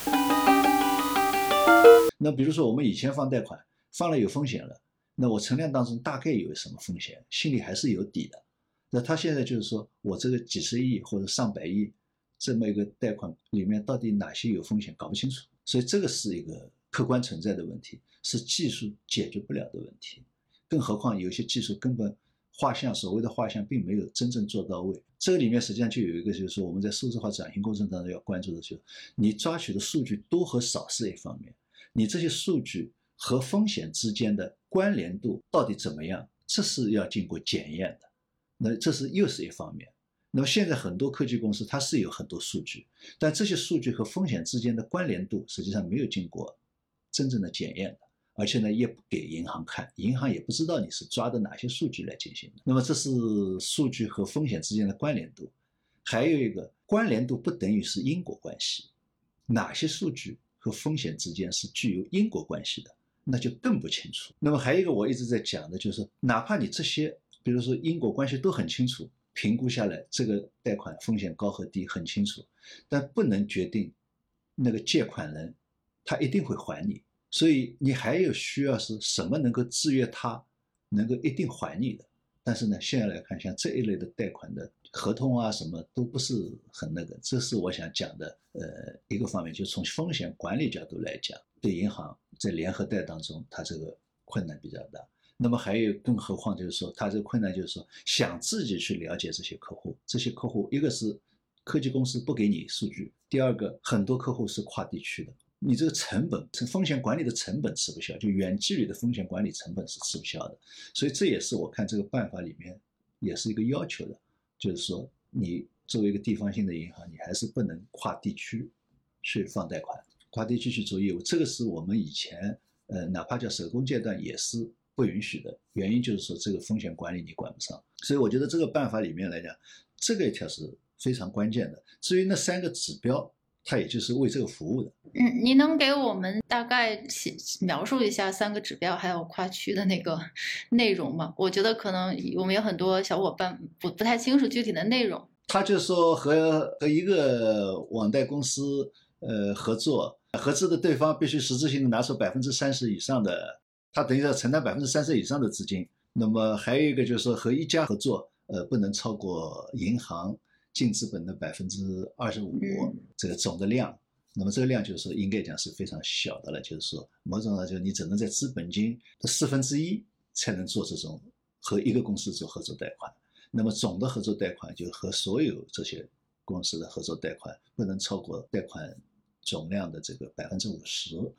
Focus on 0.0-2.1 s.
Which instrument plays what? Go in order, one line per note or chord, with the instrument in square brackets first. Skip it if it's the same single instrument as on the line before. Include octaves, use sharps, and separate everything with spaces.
[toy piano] D4
[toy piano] C#4 [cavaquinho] B4
[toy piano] D4 [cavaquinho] D#5
[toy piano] C#4 [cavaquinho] G4
[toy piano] D4 [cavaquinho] G4
[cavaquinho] B4
D#5
G4
G4
D5
[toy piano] E4 [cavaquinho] F5
[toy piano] A#4 [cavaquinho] B4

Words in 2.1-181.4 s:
那比如说我们以前放贷款放了有风险了，那我存量当中大概有什么风险，心里还是有底的。那他现在就是说我这个几十亿或者上百亿这么一个贷款里面到底哪些有风险搞不清楚，所以这个是一个。客观存在的问题是技术解决不了的问题，更何况有些技术根本画像所谓的画像并没有真正做到位。这个里面实际上就有一个，就是说我们在数字化转型过程当中要关注的，就是你抓取的数据多和少是一方面，你这些数据和风险之间的关联度到底怎么样，这是要经过检验的。那这是又是一方面。那么现在很多科技公司它是有很多数据，但这些数据和风险之间的关联度实际上没有经过。真正的检验的，而且呢也不给银行看，银行也不知道你是抓的哪些数据来进行的。那么这是数据和风险之间的关联度，还有一个关联度不等于是因果关系，哪些数据和风险之间是具有因果关系的，那就更不清楚。那么还有一个我一直在讲的就是，哪怕你这些，比如说因果关系都很清楚，评估下来这个贷款风险高和低很清楚，但不能决定那个借款人。他一定会还你，所以你还有需要是什么能够制约他，能够一定还你的？但是呢，现在来看，像这一类的贷款的合同啊，什么都不是很那个。这是我想讲的，呃，一个方面，就从风险管理角度来讲，对银行在联合贷当中，它这个困难比较大。那么还有，更何况就是说，它这个困难就是说，想自己去了解这些客户，这些客户一个是科技公司不给你数据，第二个很多客户是跨地区的。你这个成本，风险管理的成本吃不消，就远距离的风险管理成本是吃不消的，所以这也是我看这个办法里面也是一个要求的，就是说你作为一个地方性的银行，你还是不能跨地区去放贷款，跨地区去做业务，这个是我们以前呃哪怕叫手工阶段也是不允许的，原因就是说这个风险管理你管不上，所以我觉得这个办法里面来讲，这个一条是非常关键的。至于那三个指标。它也就是为这个服务的。嗯，你能给我们大概描述一下三个指标还有跨区的那个内容吗？我觉得可能我们有很多小伙伴不不太清楚具体的内容。他就说和和一个网贷公司呃合作，合资的对方必须实质性的拿出百分之三十以上的，他等于要承担百分之三十以上的资金。那么还有一个就是说和一家合作，呃，不能超过银行。净资本的百分之二十五，这个总的量，那么这个量就是说应该讲是非常小的了，就是说某种上就你只能在资本金的四分之一才能做这种和一个公司做合作贷款。那么总的合作贷款就和所有这些公司的合作贷款不能超过贷款总量的这个百分之五十。